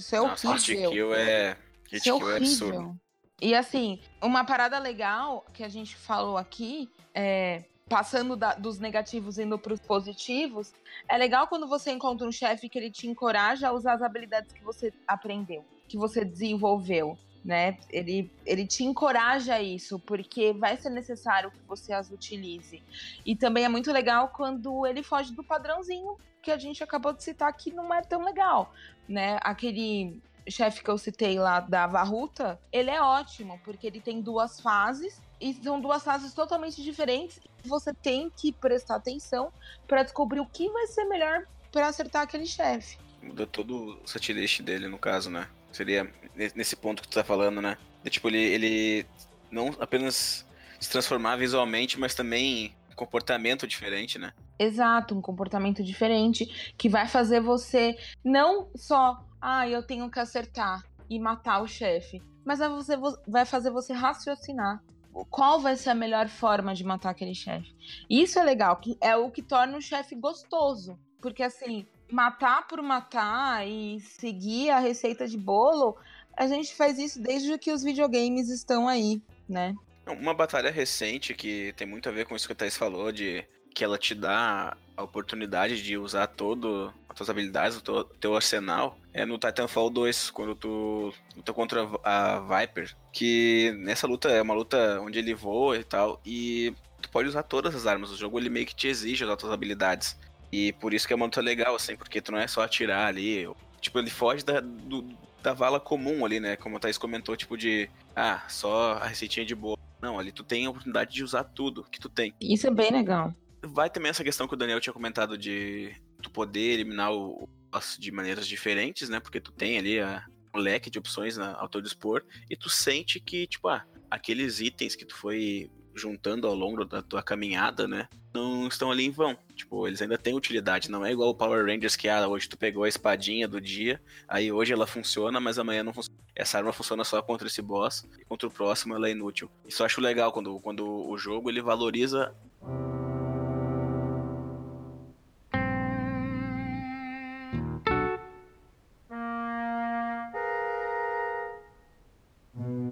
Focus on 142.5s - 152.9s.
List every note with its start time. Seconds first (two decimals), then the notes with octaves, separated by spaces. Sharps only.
142.64 E2 C3
145.54 A#1 G2 C4
147.53 D#2 A#2
147.87 D#1 B1 D4 F#4 A4
149.11 A#3
150.34 G#4 A#4 B4 F5 A#5
152.58 B2